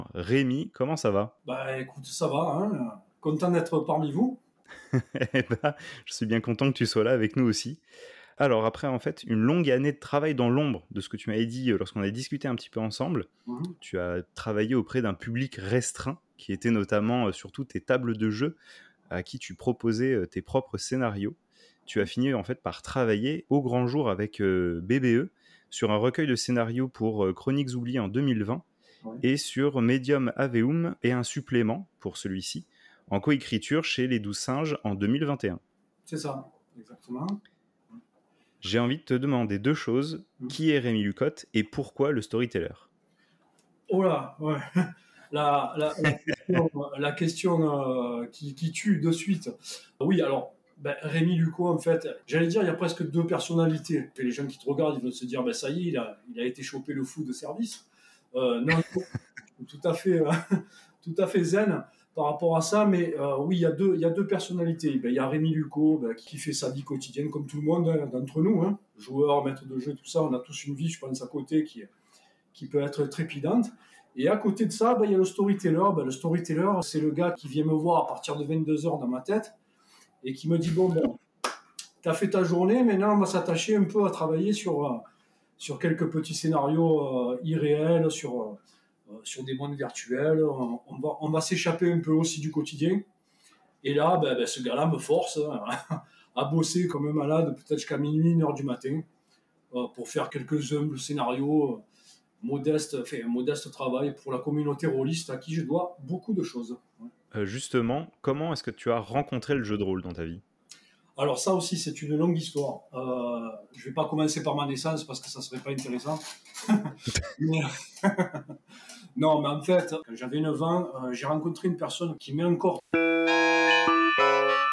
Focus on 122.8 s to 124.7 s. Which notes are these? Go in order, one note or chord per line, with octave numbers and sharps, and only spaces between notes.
E3 E4 F#6 D7
F4 G#5 A#5
A6 D#7 F#7
E4 D6 F#7
C#3 B4 C5 E5 F#5 E6 D#7
C#4